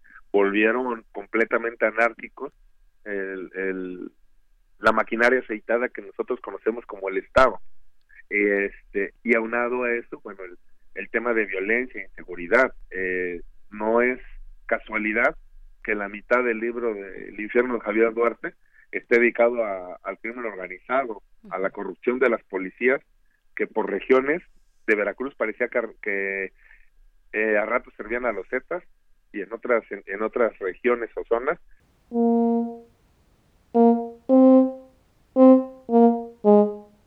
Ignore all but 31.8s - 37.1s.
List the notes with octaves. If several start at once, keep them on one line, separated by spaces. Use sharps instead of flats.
A#3
A#3
C4
C4
A#3
G#3